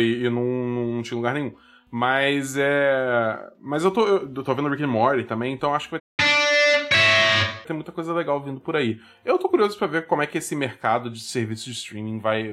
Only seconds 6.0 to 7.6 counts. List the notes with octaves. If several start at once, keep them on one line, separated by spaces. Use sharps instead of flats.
D4
C#5 E5